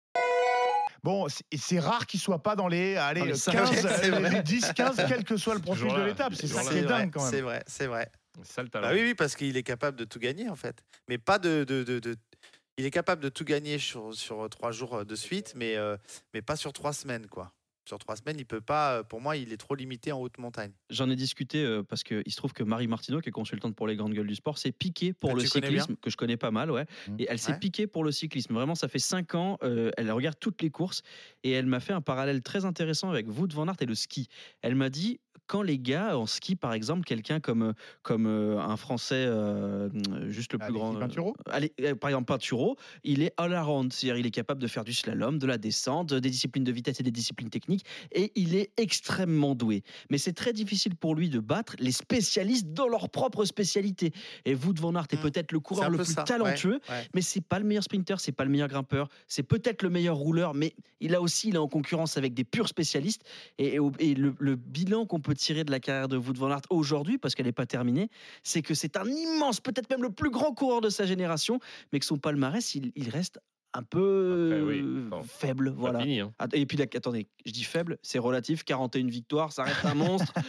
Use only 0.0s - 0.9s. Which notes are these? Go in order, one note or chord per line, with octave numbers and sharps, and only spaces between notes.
B4 F5
F#5
G#5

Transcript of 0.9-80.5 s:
Bon, c'est, rare qu'ils soient pas dans les, allez, Dans les le cinq. 15, C'est euh, vrai. les 10, 15, quel que soit le profil de l'étape. C'est ça qui est vrai, dingue quand c'est même. vrai, c'est vrai. C'est ça le talent. Bah oui, oui, parce qu'il est capable de tout gagner en fait. Mais pas de, de, de, de- il est capable de tout gagner sur, sur trois jours euh, de suite, mais, euh, mais pas sur trois semaines, quoi. Sur trois semaines, il peut pas. euh, Pour moi, il est trop limité en haute montagne. J'en ai discuté euh, parce qu'il se trouve que Marie Martineau, qui est consultante pour les grandes gueules du sport, s'est piquée pour Ah, le cyclisme, que je connais pas mal, ouais. Mmh. Et elle s'est Ouais. piquée pour le cyclisme. Vraiment, ça fait cinq ans. euh, elle regarde toutes les courses et elle m'a fait un parallèle très intéressant avec Wout van Aert et le ski. Elle m'a dit quand les gars en ski, par exemple, quelqu'un comme comme euh, un Français, euh, juste le plus Alexis grand, euh, Pinturo allez, euh, par exemple Pinturo, il est all around, c'est-à-dire il est capable de faire du slalom, de la descente, des disciplines de vitesse et des disciplines techniques, et il est extrêmement doué. Mais c'est très difficile pour lui de battre les spécialistes dans leur propre spécialité. Et Wout van Aert est Mm. peut-être le coureur le plus ça, talentueux, ouais, ouais. mais c'est pas le meilleur sprinter, c'est pas le meilleur grimpeur, c'est peut-être le meilleur rouleur, mais il a aussi il est en concurrence avec des purs spécialistes. Et, et au- et le, le bilan qu'on peut tirer de la carrière de Wout van Aert aujourd'hui, parce qu'elle n'est pas terminée, c'est que c'est un immense, peut-être même le plus grand coureur de sa génération, mais que son palmarès, il, il reste un peu Après, oui, bon, faible, voilà. fini, hein. Et puis, là, attendez, je dis faible, c'est relatif, 41 victoires, ça reste un monstre.